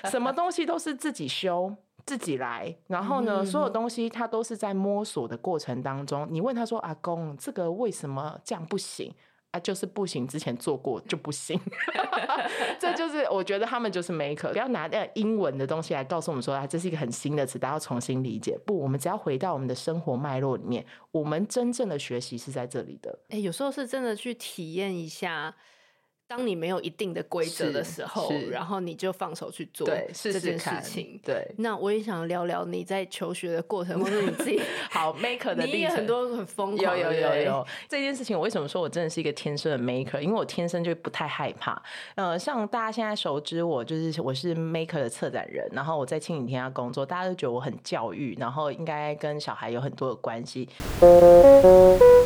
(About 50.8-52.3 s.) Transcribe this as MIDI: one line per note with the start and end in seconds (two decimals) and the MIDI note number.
51.02 51.18 53
51.22 51.43 53
51.43 51.58 61
51.63 51.94 54
52.00 52.20 71